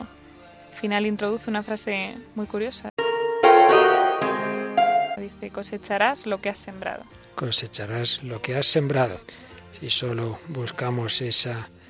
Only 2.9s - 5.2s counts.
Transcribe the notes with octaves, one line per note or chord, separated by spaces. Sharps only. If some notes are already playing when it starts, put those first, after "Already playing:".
A#4
F4 A4 A#4 C5 C#5 G5
F#4 G4 A#4 D#5
G#3 C4
F5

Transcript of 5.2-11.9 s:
Dice, cosecharás lo que has sembrado. Cosecharás lo que has sembrado. Si solo buscamos esa